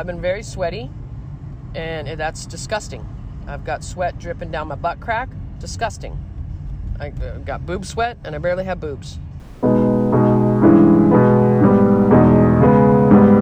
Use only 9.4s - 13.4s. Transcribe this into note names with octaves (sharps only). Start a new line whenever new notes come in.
B2 G#3 B3 D#4
B2 G#3 D#4
G2 E3 G#3 C#4 E4
B2 G#3 B3
G#2 G3 B3
E2 B2 G#3 D#4
C#3 G#3 B3
G#2 G3 B3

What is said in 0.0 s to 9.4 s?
I've been very sweaty, and that's disgusting. I've got sweat dripping down my butt crack. Disgusting. I uh, got boob sweat, and I barely have boobs.